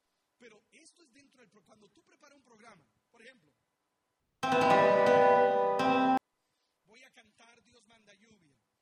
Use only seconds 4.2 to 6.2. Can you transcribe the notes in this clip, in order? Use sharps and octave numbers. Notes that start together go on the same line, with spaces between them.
C4
B3
G#3
G3
B3
C4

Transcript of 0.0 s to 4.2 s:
Pero esto es dentro del... Cuando tú preparas un programa, por ejemplo,